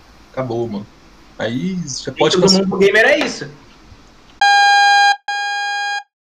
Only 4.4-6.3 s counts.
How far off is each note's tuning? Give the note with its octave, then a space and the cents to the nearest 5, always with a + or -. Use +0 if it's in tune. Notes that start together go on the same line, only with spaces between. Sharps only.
G#5 -45
G#5 -35